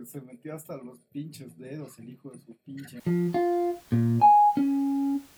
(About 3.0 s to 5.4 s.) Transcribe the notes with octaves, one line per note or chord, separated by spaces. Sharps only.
F3
F4
A#2
G#5
C#4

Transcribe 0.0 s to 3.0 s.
se metía hasta los pinches dedos, el hijo de su pinche